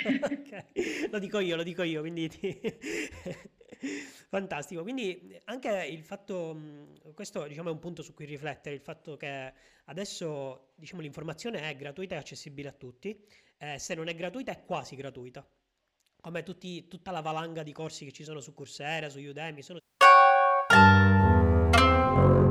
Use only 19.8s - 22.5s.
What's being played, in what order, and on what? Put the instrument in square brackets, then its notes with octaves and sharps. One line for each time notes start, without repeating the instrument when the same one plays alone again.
[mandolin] C#5 F#5 G5
[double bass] G2 [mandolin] A#4 A5
[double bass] E2
[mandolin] A#3 C4
[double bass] F#1